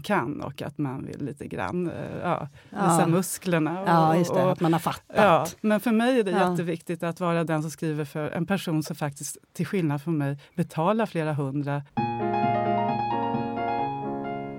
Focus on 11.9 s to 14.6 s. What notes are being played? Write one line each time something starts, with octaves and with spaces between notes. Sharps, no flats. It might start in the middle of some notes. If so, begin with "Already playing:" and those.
A#2 G#5
G#3 F4
G#5
A#2 F5
D#5
G#3 F4 F5
A#5
A#2 G#5
G#5
A#3 C#4 F4 A#5
A#5
A#2 G#5
A#3 C#4 F4 F5
G#5
C#3 G#5
G#3 C#4 F4
C#3 F5